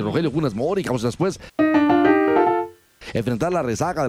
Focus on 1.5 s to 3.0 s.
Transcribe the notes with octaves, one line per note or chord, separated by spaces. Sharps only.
D#4
D4
D4 F4
D#4 G4
A#4
F4 A4
F4 A4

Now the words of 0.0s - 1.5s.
Rogelio Funes Mori. cabrón. después